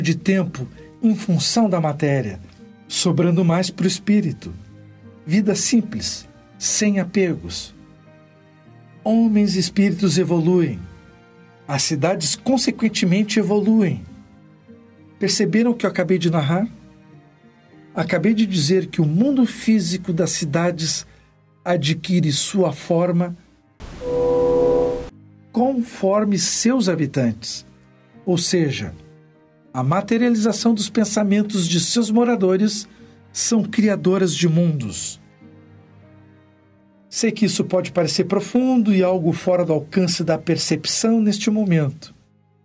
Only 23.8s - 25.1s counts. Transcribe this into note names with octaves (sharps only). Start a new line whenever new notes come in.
F2 C#3 B4